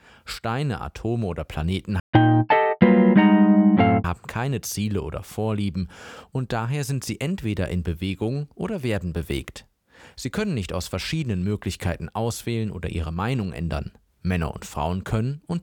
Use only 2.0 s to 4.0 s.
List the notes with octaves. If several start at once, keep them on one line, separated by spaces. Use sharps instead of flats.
A#2 D#4 G5
G4 A4 D#5 F#5 A5
F#3 G3 A#3 F4 B4
G3 G#3 D#4 D#5 F#5 A#5
F#2 A2 C4 A4 F5